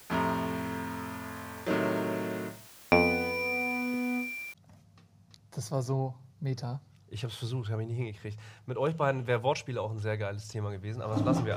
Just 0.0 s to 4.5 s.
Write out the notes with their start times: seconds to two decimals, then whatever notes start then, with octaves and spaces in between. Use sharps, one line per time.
0.10 F2 A2 C3 A#5
1.66 A2 C3 D#3 F#3
2.92 F2 B3 D7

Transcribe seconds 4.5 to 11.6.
Das war so meta. Ich habe es versucht, habe ich nicht hingekriegt. Mit euch beiden wäre Wortspiele auch ein sehr geiles Thema gewesen, aber das lassen wir